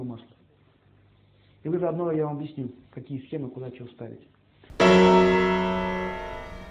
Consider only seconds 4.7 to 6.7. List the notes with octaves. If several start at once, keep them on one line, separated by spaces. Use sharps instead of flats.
F2 F#3 A#4 E5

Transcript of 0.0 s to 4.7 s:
масла. И вы заодно я вам объясню, какие схемы, куда чего ставить.